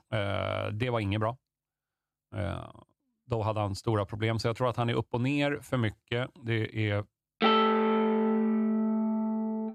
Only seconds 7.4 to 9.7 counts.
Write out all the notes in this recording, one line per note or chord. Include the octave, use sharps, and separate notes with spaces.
A3 G4 A4